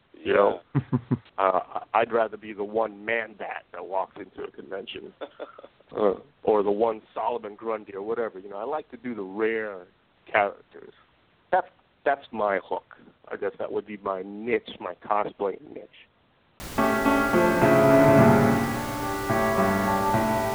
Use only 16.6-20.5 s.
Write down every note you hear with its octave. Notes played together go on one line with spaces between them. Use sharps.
A3 C#4 G4
A3 C#4 D4
F3 A3 D4
A2 C#3 E5
C#3 D4
D3
A2 C#3
G2 A#2 G4
C#5
D4
G4
A2 C#5
G2 G4
D4
A2 G4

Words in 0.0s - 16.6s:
You know, uh, I'd rather be the one Man Bat that walks into a convention, uh, or the one Solomon Grundy or whatever. You know, I like to do the rare characters. That's that's my hook. I guess that would be my niche, my cosplay niche.